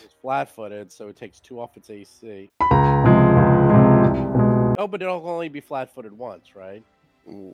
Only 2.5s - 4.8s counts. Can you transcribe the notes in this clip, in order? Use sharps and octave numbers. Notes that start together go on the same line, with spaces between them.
B5
C#2 A#5
C3 F3 G#3
C#2
C3 F3 G#3
C2
B2 G#3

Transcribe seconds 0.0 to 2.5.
it's flat-footed, so it takes two off its AC.